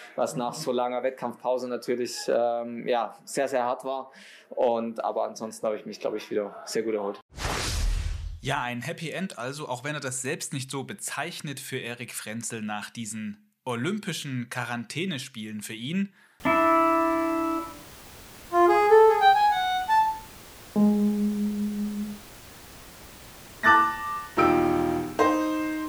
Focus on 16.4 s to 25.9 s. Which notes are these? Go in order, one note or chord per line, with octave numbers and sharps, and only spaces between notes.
D4 E4
F4
G#4
A4
G#4
G5
G#5
F#5
A5
G#3
A5 D6 F#6 A6 A#6
E1 F3 D#4 G4 E6 D7
D#4 C5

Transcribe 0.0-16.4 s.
was nach so langer Wettkampfpause natürlich ähm, ja, sehr, sehr hart war. Und, aber ansonsten habe ich mich, glaube ich, wieder sehr gut erholt. Ja, ein Happy End also, auch wenn er das selbst nicht so bezeichnet für Erik Frenzel nach diesen olympischen Quarantänespielen für ihn.